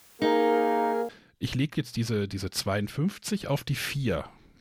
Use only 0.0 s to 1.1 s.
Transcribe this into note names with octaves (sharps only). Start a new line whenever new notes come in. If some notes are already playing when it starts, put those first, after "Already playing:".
A#3 D#4 G#4 A#4